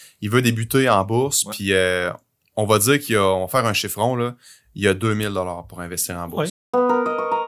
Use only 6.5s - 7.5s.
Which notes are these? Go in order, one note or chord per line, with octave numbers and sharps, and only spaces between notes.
B3
A#4
D#5
C#6
A#5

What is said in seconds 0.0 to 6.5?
il veut débuter en bourse, puis euh, on va dire qu'il y a, on va faire un chiffron là, il y a 2000 dollars pour investir en bourse.